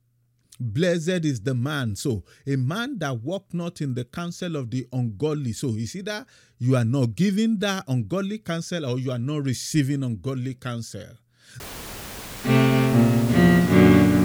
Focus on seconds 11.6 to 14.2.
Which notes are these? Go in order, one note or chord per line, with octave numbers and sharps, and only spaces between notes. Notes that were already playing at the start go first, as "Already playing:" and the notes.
C3 A3
A#2
E2 F3
F#2 A#2 D3